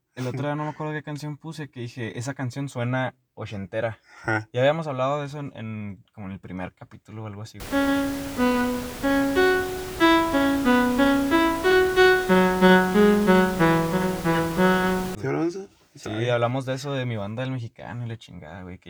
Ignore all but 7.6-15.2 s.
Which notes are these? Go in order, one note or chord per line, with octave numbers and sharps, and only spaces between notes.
C#4
B3
C#4
F#4
E4
C#4
B3
C#4
E4
F#4
F#4
F#3
F#3
G#3
F#3
E3
F#3
E3
F#3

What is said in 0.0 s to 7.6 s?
El otro día no me acuerdo qué canción puse, que dije, esa canción suena ochentera. Ajá. Ya habíamos hablado de eso en, en- como en el primer capítulo o algo así,